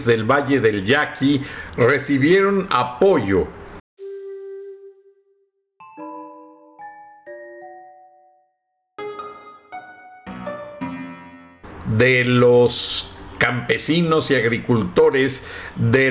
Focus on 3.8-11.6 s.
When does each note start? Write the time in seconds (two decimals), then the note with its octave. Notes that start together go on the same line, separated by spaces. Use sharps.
3.99 G4
5.80 A5 C6 E7
5.97 D#4 B4 D5 A5 B5
6.79 G#5 A6
7.26 F4 D5 A#6
7.62 F#5
8.98 G#4
9.19 D#6
9.72 F#5
10.27 B1
10.46 D5
10.81 F2